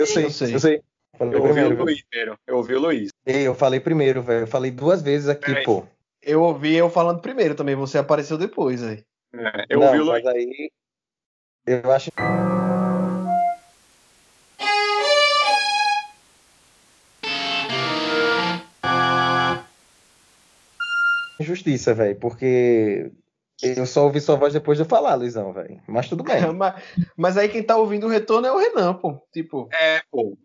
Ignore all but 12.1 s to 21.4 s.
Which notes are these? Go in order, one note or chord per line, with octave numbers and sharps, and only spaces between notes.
D#1 A1 F#3 C5 B6
F5
G#4
D5
G#5
C#3 A4
C3 E3 A#3
D#4
A#4
F3
F2 C3 F#5 G#5 D6
F6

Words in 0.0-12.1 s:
sei, Eu sei. eu sei. Eu ouvi primeiro, o? Luiz primeiro. Eu ouvi o Luiz. Ei, eu falei primeiro, velho. Eu falei duas vezes aqui, Peraí. pô. Eu ouvi eu falando primeiro também. Você apareceu depois aí. É, eu Não, ouvi o Luiz. mas aí eu acho